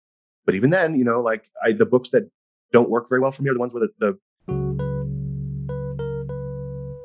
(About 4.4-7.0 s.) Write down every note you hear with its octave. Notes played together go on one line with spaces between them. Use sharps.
C#2 C#3 F#3 F#4
B4
B4
A#4
B4